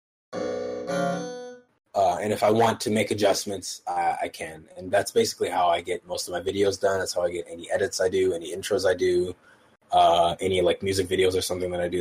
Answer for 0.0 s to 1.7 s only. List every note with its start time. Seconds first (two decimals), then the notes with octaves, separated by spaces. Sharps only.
0.33 B1 G#2 B2
0.88 A#1 C#3 D4 F4 G5
1.12 B3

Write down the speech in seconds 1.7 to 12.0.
Uh, and if I want to make adjustments, I, I can. And that's basically how I get most of my videos done. That's how I get any edits I do, any intros I do, uh, any like music videos or something that I do.